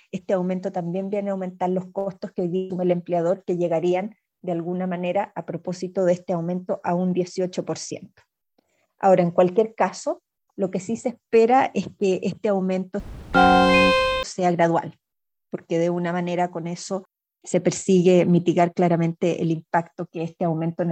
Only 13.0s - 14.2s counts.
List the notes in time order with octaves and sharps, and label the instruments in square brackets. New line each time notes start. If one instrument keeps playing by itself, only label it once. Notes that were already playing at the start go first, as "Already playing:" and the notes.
[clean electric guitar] F#2 [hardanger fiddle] C5 [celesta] F#5 G5 F6
[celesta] C7 D#7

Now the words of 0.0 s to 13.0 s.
este aumento también viene a aumentar los costos que hoy el empleador, que llegarían de alguna manera a propósito de este aumento a un 18%. Ahora, en cualquier caso, lo que sí se espera es que este aumento